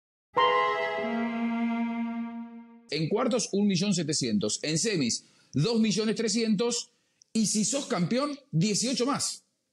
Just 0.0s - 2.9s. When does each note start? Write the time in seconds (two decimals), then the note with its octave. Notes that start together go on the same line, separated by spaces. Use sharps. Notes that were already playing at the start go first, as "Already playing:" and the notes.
0.37 G#4 B4 E5 A#5 C6
1.01 A#3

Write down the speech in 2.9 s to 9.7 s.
En cuartos 1.700.000. En semis 2.300.000. Y si sos campeón, 18 más.